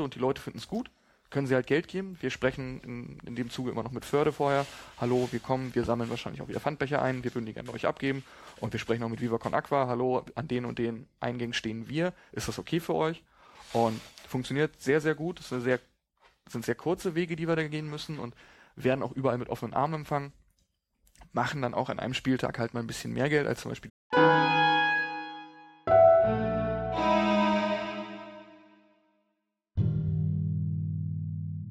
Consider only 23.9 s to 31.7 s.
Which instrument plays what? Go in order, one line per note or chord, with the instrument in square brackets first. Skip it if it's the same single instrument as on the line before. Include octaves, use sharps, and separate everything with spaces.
[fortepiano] D#3 B4 [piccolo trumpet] G#5
[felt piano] E5 F#5
[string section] A#1 A3
G#3 D#4 E4
[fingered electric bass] G2 A#2 D#3 G3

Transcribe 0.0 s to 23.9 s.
und die Leute finden es gut, können sie halt Geld geben. Wir sprechen in, in dem Zuge immer noch mit Förde vorher. Hallo, wir kommen, wir sammeln wahrscheinlich auch wieder Pfandbecher ein, wir würden die gerne bei euch abgeben. Und wir sprechen auch mit Viva Con Aqua. Hallo, an den und den Eingängen stehen wir. Ist das okay für euch? Und funktioniert sehr, sehr gut. Es eine sehr, sind sehr kurze Wege, die wir da gehen müssen und werden auch überall mit offenen Armen empfangen. Machen dann auch an einem Spieltag halt mal ein bisschen mehr Geld, als zum Beispiel